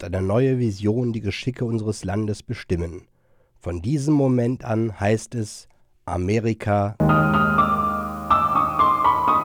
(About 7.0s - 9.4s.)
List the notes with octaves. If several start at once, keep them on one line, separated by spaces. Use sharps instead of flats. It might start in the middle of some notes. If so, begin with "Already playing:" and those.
Already playing: D#2 D#3 G#3
D#6 F6
D#6 F6
D6 E6
D6 E6
C#6 D#6
C6 D6
B5 C#6
C#6 D#6